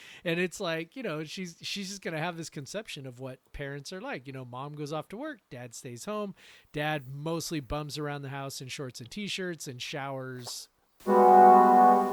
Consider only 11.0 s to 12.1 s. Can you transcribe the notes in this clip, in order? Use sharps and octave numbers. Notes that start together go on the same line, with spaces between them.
G3 G#3 B3 F#4